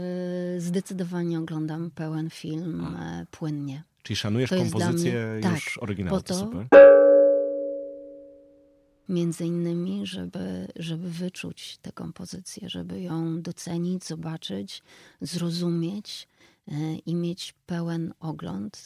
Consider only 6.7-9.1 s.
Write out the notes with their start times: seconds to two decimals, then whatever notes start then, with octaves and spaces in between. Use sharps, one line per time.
6.72 D4 G#4 A#4 B4 C#5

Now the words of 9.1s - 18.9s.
między innymi, żeby, żeby wyczuć tę kompozycję, żeby ją docenić, zobaczyć, zrozumieć e, i mieć pełen ogląd.